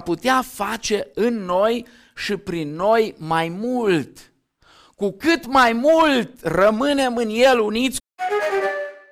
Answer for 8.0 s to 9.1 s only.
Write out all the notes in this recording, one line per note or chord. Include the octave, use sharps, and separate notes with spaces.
F#5
G#4
D#5
G4
D5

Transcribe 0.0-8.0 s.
putea face în noi și prin noi mai mult. Cu cât mai mult rămânem în El, uniți